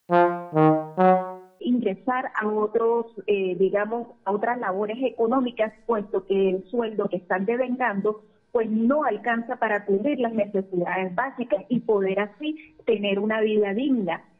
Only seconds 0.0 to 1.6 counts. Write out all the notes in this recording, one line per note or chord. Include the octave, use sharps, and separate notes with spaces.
F3
D#3
F#3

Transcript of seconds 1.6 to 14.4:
ingresar a otros, eh, digamos, a otras labores económicas, puesto que el sueldo que están devengando pues no alcanza para cubrir las necesidades básicas y poder así tener una vida digna.